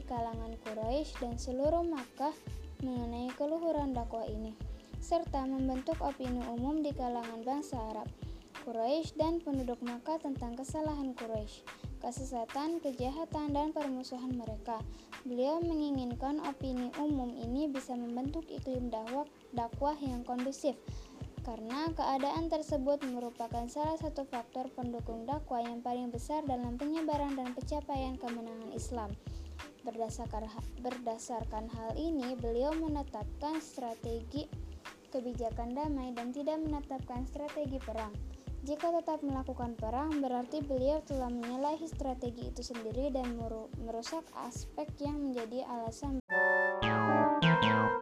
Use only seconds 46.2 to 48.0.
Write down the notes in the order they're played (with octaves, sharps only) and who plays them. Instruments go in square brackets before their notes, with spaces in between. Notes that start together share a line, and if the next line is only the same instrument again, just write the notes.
[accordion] F#3 G3 [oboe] A5
[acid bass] A2 [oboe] G#4
[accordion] D4 D#4 G4
[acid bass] E3 [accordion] B3 A#4 [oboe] C5
[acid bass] A2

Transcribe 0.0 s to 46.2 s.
kalangan Quraisy dan seluruh Makkah mengenai keluhuran dakwah ini, serta membentuk opini umum di kalangan bangsa Arab, Quraisy dan penduduk Makkah tentang kesalahan Quraisy kesesatan, kejahatan, dan permusuhan mereka. Beliau menginginkan opini umum ini bisa membentuk iklim dakwah, yang kondusif, karena keadaan tersebut merupakan salah satu faktor pendukung dakwah yang paling besar dalam penyebaran dan pencapaian kemenangan Islam. Berdasarkan, berdasarkan hal ini, beliau menetapkan strategi kebijakan damai dan tidak menetapkan strategi perang. Jika tetap melakukan perang, berarti beliau telah menyalahi strategi itu sendiri dan merusak aspek yang menjadi alasan